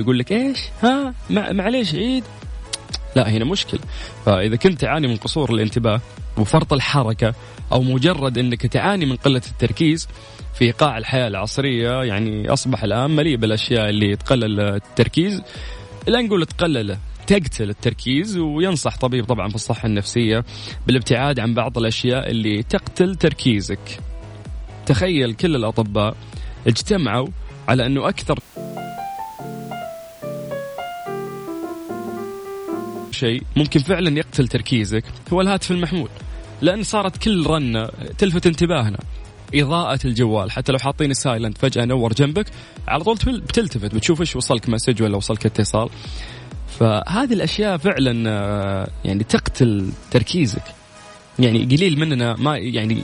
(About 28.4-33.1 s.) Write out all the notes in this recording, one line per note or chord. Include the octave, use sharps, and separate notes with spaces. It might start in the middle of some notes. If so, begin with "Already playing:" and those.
C#3 F3 A3 E5
F5
G5
A5
C#3 F3 A3 F5
F5
E5
C#3 F3 A3 D5
C#5
F5
C#3 F3 A3 G4
G4
E4
F4
E4
A2 G3 A#3 F4
F4
G4
G4
E4
A2 G3 A#3 F4
F4